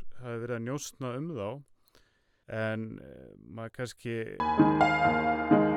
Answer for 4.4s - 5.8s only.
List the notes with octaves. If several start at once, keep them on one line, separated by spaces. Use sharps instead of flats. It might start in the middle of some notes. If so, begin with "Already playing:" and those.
Already playing: D#2 G#5 B5
D#3 G#3
F5
D#2
D#3 G#3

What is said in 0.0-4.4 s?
hafi verið að njóstna um þá. En maður kannski